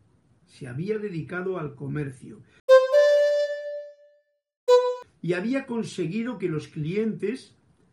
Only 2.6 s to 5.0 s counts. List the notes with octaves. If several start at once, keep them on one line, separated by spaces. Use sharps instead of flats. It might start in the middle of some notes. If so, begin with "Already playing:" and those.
C5
D5
B4